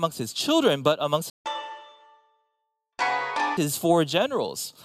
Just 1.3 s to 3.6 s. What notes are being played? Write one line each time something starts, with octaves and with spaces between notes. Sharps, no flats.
A4 D5
C#3 F#4 G#4 A#4 B4 C#6
D4 G#4 A#4 B4 D5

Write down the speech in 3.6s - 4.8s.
his four generals.